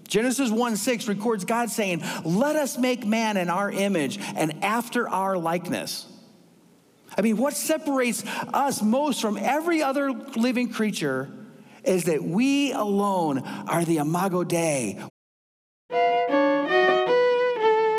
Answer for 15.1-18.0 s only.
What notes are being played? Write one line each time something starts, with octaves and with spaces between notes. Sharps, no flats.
B4 F5
D4 C#5
F#4 D#5
B4
A4